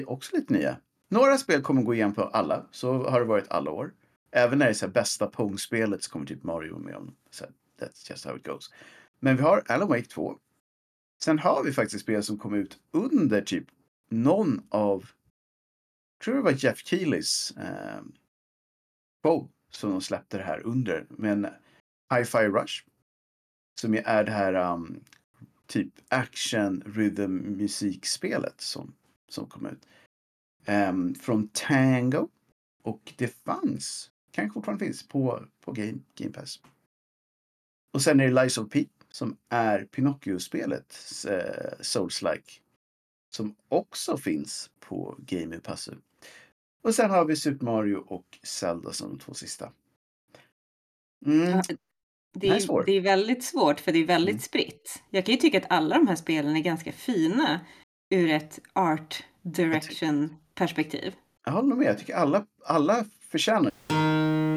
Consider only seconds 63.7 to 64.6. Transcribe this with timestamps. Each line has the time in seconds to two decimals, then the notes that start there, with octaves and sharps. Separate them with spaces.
63.90 D#3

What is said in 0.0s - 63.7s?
också lite nya. Några spel kommer gå igen på alla. Så har det varit alla år. Även när det är så här bästa Pong-spelet så kommer typ Mario vara med om. Så här, that's just how it goes. Men vi har Alan Wake 2. Sen har vi faktiskt spel som kom ut under typ någon av, tror det var Jeff Keelys eh, show som de släppte det här under. Men Hi-Fi Rush. Som ju är det här um, typ action rhythm musikspelet som, som kom ut. Um, från Tango. Och det fanns, kanske fortfarande finns, på, på Game, Game Pass. Och sen är det Lies of P som är Pinocchio-spelet uh, Souls-like. Som också finns på Game Pass. Och sen har vi Super Mario och Zelda som de två sista. Mm. Det är är, svårt. det är väldigt svårt för det är väldigt Mm. spritt. Jag kan ju tycka att alla de här spelen är ganska fina ur ett art direction perspektiv. Jag håller nog med. Jag tycker alla, alla förtjänar